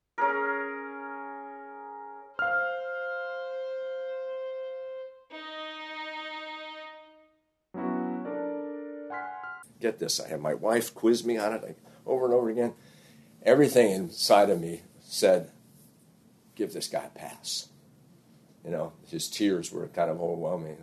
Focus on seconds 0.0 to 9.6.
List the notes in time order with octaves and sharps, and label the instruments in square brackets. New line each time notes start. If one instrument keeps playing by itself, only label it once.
[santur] C#4 G#4 A#4
[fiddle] C5 [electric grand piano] F5 F6
[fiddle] D#4 D#5
[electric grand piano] F#3 B3 C#4 E4 F#4
D4 A4 A#4 D5
F#5 G#5 C6 F6 B6
F6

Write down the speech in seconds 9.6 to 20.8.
get this. I had my wife quiz me on it over and over again. Everything inside of me said, give this guy a pass. You know, his tears were kind of overwhelming.